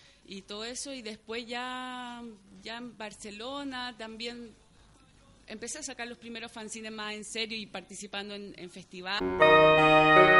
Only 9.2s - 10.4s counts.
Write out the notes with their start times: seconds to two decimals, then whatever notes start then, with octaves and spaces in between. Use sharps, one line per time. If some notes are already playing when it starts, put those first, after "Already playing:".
Already playing: F#2
9.40 D#3 D#5
9.77 D#3
10.15 F#3